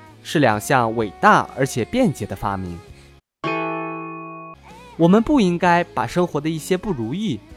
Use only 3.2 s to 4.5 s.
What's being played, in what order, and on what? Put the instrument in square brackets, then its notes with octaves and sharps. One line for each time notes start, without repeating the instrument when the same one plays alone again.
[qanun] E3 G4 A4 [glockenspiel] C#6 D#7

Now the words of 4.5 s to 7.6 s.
我们不应该把生活的一些不如意